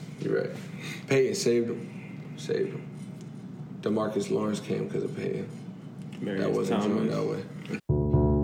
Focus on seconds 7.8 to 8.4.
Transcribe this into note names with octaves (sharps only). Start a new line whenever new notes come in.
D2
D2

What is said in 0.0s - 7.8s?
you're right. Peyton saved him, saved him. Demarcus Lawrence came because of Peyton. Demaryius wasn't John Thomas. Elway.